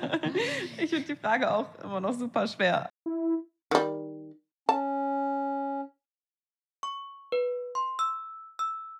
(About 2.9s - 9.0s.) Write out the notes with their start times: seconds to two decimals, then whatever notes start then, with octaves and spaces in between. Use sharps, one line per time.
3.06 E4
3.71 D#3 G3
4.69 C#4 A5
6.83 C#6
7.32 B4
7.75 C6
7.99 E6
8.59 E6